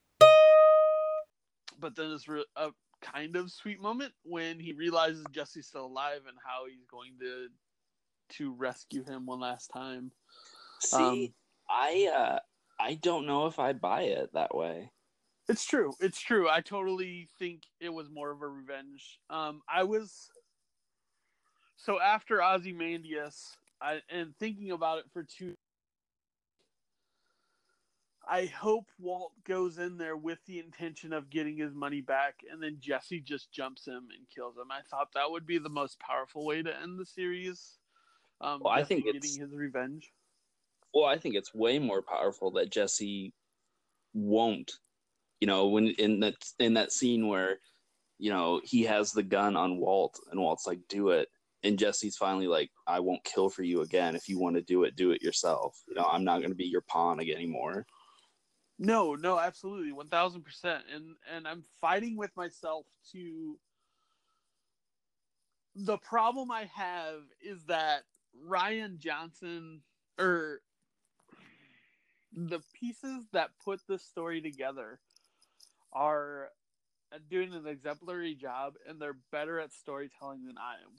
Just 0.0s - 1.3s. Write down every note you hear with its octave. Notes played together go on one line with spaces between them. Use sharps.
D#5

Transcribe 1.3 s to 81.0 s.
but then it's re- a kind of sweet moment when he realizes Jesse's still alive and how he's going to to rescue him one last time. See, Um, I uh, I don't know if I buy it that way. It's true. It's true. I totally think it was more of a revenge. Um, I was so after Ozymandias, I and thinking about it for two. I hope Walt goes in there with the intention of getting his money back, and then Jesse just jumps him and kills him. I thought that would be the most powerful way to end the series. Um, Well, I think getting it's- his revenge. Well, I think it's way more powerful that Jesse won't. You know, when in that in that scene where, you know, he has the gun on Walt and Walt's like, "Do it," and Jesse's finally like, "I won't kill for you again. If you want to do it, do it yourself. You know, I'm not going to be your pawn again anymore." No, no, absolutely, one thousand percent. And and I'm fighting with myself to. The problem I have is that Rian Johnson or the pieces that put this story together are doing an exemplary job and they're better at storytelling than I am.